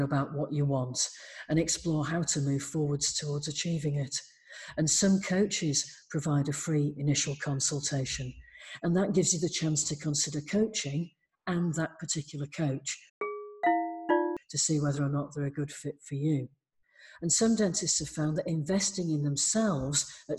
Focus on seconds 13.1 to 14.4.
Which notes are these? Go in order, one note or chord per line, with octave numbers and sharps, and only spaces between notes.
G#4
E4 F5
D#4 F4 D5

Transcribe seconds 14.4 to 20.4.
to see whether or not they're a good fit for you. And some dentists have found that investing in themselves at